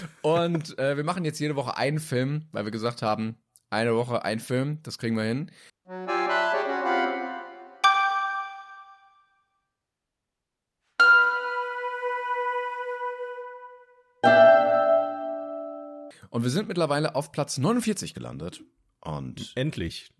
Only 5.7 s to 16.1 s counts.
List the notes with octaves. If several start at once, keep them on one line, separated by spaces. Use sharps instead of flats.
F#3
F4 G4 D5 F5 G#5 E6
E5 A5 B5 C6 E6 F#6
G4 G#4 C#5 D5
C#4 F#4
C4 F4 G4 F5 F#5 B5
G5 D6 G6
B4 B5 F6
D4 E5 G5